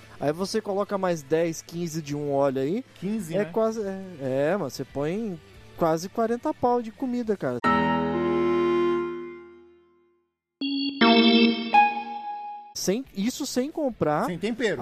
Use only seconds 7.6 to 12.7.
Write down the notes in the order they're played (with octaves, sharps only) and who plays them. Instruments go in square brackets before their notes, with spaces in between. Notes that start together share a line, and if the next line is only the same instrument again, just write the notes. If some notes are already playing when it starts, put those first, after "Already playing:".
[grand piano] E2 G#3 E6 [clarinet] A#5
[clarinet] F4
[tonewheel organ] C#4
[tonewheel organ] A3 E4 G4 [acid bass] A#3
[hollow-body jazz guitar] G#5